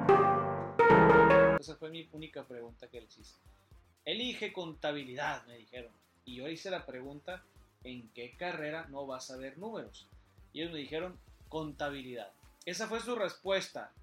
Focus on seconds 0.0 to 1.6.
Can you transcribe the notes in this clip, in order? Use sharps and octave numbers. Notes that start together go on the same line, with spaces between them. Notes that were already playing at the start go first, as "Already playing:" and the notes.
Already playing: G1 G2 F3 A#3 C#4
G4
A#4
C#2 C#3 E3 G3 A4
A#4
C#5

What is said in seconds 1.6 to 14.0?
Esa fue mi única pregunta que les hice. Elige contabilidad, me dijeron. Y yo hice la pregunta, ¿en qué carrera no vas a ver números? Y ellos me dijeron, contabilidad. Esa fue su respuesta.